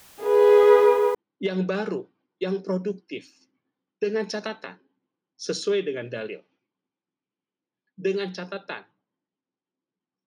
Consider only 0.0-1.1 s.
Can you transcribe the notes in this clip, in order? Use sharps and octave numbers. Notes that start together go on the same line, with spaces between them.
G#4 B4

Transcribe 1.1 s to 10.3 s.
yang baru, yang produktif, dengan catatan sesuai dengan dalil. Dengan catatan